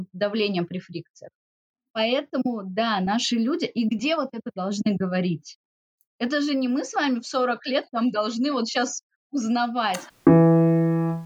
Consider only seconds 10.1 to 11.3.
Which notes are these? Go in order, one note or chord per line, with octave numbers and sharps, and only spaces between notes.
E3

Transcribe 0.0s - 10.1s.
вот давление при фрикциях. Поэтому, да, наши люди, и где вот это должны говорить? Это же не мы с вами в 40 лет там должны вот сейчас узнавать.